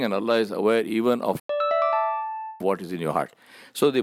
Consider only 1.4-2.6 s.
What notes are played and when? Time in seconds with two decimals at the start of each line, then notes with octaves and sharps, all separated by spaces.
1.49 D5
1.60 E6
1.71 E5
1.82 D6
1.93 A5